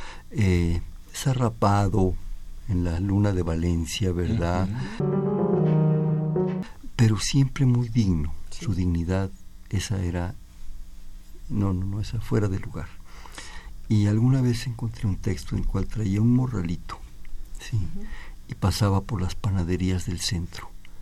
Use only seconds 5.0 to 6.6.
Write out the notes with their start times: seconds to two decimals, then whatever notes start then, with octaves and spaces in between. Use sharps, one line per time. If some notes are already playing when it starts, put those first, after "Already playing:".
Already playing: D3 F#3 G3
5.12 G3
5.26 G#3
5.38 F3 G3
5.53 D#3 F#3
6.36 F#3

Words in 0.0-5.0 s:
eh, zarrapado en la luna de Valencia, ¿verdad?